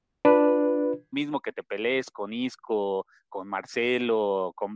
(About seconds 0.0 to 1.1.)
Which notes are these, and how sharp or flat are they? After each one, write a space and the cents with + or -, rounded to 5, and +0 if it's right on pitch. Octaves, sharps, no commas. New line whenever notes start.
D4 +0 F4 +0 B4 +0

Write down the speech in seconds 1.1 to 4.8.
mismo que te pelees con Isco, con Marcelo, con